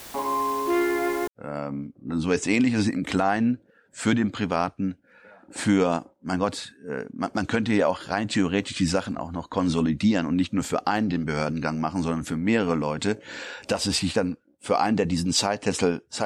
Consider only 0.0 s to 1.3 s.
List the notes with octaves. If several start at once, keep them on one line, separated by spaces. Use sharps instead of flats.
C#3 C6
F4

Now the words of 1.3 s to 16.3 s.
Ähm, so etwas ähnliches im Kleinen für den Privaten, für, mein Gott, äh, man, man könnte ja auch rein theoretisch die Sachen auch noch konsolidieren und nicht nur für einen den Behördengang machen, sondern für mehrere Leute, dass es sich dann für einen, der diesen Zeithessel